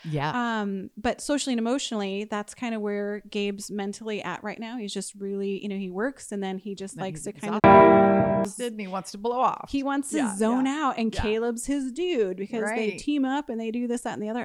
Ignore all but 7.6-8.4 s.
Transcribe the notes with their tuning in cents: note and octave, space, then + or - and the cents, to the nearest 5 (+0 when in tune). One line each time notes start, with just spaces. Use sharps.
G3 +0 A#3 +0 E4 +0